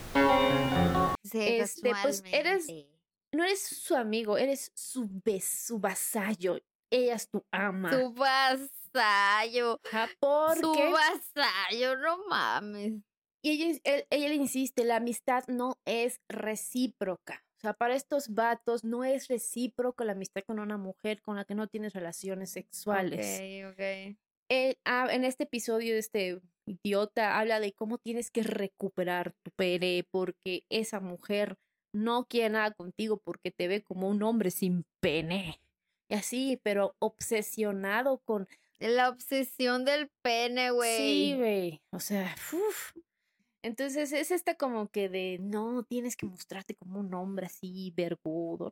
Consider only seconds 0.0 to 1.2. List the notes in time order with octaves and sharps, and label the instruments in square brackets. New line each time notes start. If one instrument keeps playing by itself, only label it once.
[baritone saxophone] C#3 [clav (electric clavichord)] C#4
[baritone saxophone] C4
[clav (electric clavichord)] C#3
F2 F#5
C#4 F#4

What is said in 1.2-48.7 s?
este, pues, eres- no eres su amigo, eres su ves, su vasallo. Ella es tu ama. Su vasallo. Ajá, Su porque vasallo, no mames. Y ella, él- ella le insiste, la amistad no es recíproca. O sea, para estos vatos no es recíproco la amistad con una mujer con la que no tienes relaciones sexuales. Ok, ok. Él, ah, en este episodio, este idiota habla de cómo tienes que recuperar tu pere porque esa mujer no quiere nada contigo porque te ve como un hombre sin pene. Y así, pero obsesionado con La obsesión del pene, güey. Sí, güey. O sea, uf. Entonces es esta como que de no tienes que mostrarte como un hombre así vergudo.